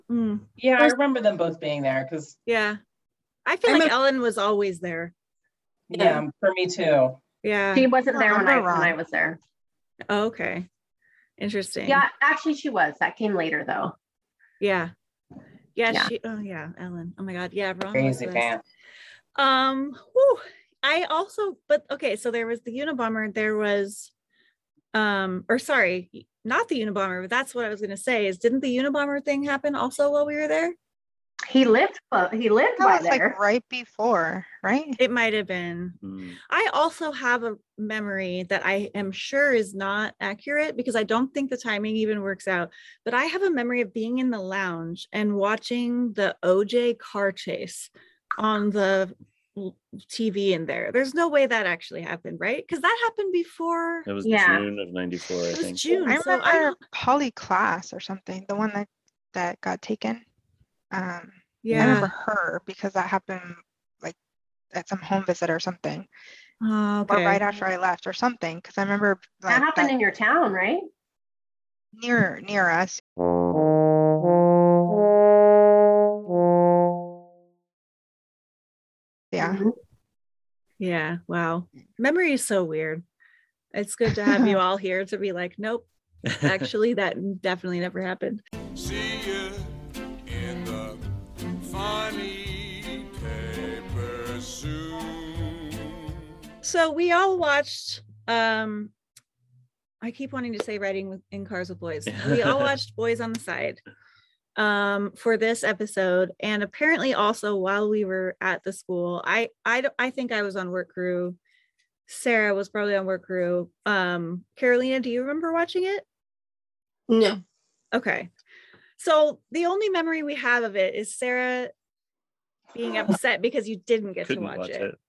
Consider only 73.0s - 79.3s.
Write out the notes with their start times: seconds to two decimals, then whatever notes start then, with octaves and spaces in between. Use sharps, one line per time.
73.19 F2
73.54 D#3
74.23 F3
74.91 G#3
76.29 F3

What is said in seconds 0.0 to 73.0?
Mm, Yeah, I remember them both being there because yeah, I feel I like remember- Ellen was always there. yeah, for me too. Yeah. She wasn't there when I, Remember when I was there. Oh, okay. Interesting. Yeah, actually she was. That came later though. Yeah. Yeah. Yeah. She. Oh yeah. Ellen. Oh my God. Yeah. Ron Crazy the best. fan. Um, whew, I also, but okay, so there was the Unabomber, there was, um, or sorry, not the Unabomber, but that's what I was gonna say is didn't the Unabomber thing happen also while we were there? He lived clo- he lived That by was like right before, right? It might have been. Mm. I also have a memory that I am sure is not accurate because I don't think the timing even works out. But I have a memory of being in the lounge and watching the OJ car chase on the l- TV in there. There's no way that actually happened, right? Because that happened before. It was Yeah. June of '94, I It was think. June. I so I remember don't- Polly Klaas or something, the one that that got taken. Um, yeah. I remember her because that happened like at some home visit or something, Oh, okay. or right after I left or something. Because I remember like that happened that in your town, right? near near us.